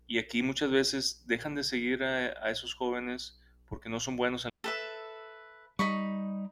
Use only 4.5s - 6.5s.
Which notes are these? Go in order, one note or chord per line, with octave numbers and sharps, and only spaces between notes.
A4 B4 E5
G3 D#4 B5 C#6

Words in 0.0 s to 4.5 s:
Y aquí muchas veces dejan de seguir a, esos jóvenes porque no son buenos en